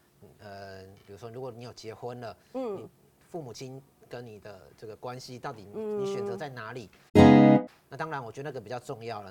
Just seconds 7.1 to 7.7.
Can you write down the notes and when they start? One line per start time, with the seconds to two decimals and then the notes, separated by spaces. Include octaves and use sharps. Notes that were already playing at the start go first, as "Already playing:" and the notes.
7.15 C#3 G#3 B3 D#4 G#4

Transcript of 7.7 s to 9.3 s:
那当然，我觉得那个比较重要了。